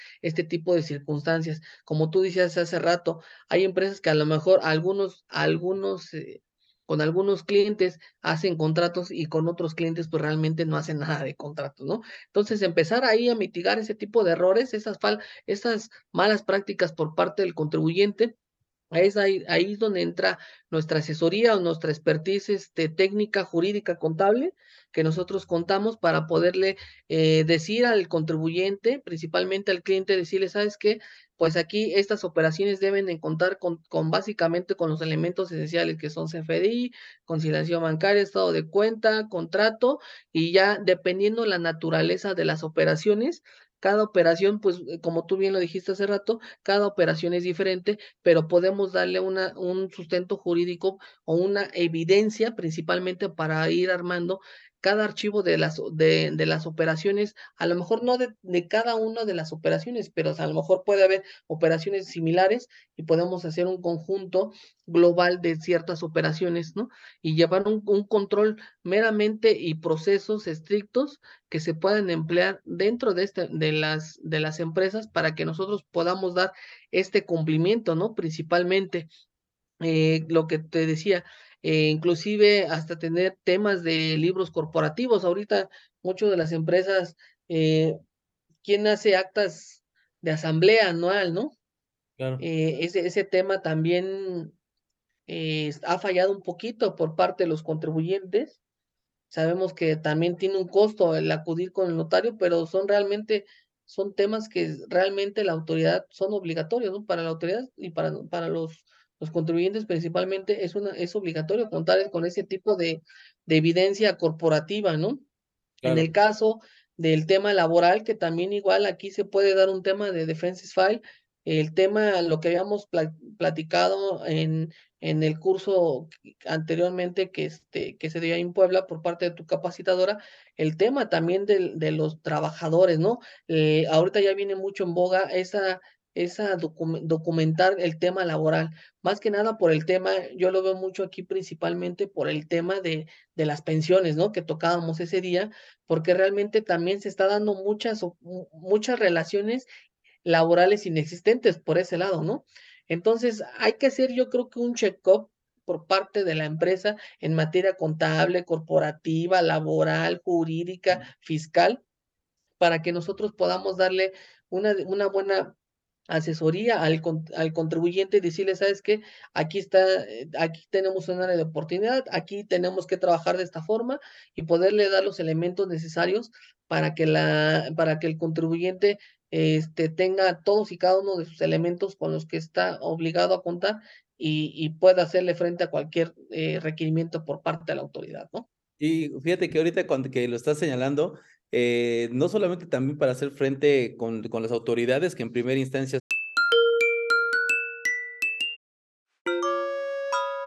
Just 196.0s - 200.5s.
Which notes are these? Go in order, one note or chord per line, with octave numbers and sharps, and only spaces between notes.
E7
F6
A#4
D7
F6
F#6
E7
B6
E7
F7
F4 C5 F6
C#5 D6
B5 D#6 F6